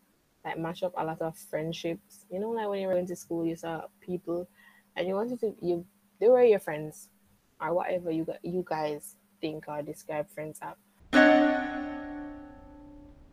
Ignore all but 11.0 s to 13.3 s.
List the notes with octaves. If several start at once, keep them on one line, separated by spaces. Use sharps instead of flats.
C4 D4 C#5 D#5 F#5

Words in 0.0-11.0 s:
like mash up a lot of friendships. You know, like when you went to school, you saw people, and you wanted to you they were your friends, or whatever you got you guys think or describe friends